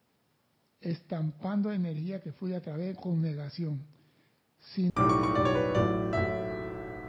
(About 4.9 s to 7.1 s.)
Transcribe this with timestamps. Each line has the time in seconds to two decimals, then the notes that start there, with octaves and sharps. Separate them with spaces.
4.96 B1 A2 G3 D6
5.09 C#6
5.23 C#6
5.35 B1 A2 G3 D5
5.45 C#5
5.55 B4
5.75 A1 A2 F#3 D5
6.13 A1 A2 F#3 E5